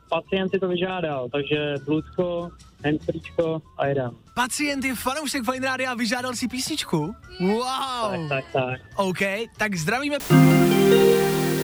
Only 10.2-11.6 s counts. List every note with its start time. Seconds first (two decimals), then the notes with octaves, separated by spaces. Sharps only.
10.30 D#3 G3 C4 F4
10.51 F4
10.71 G4
10.91 A#4